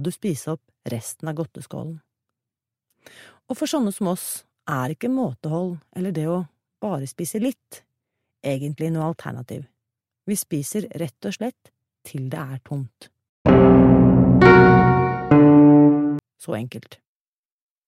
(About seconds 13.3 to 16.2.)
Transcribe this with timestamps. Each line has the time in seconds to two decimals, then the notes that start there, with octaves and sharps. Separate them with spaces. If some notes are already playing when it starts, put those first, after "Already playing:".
13.46 F1 B1 C3
14.41 F#4 A#4
15.31 D3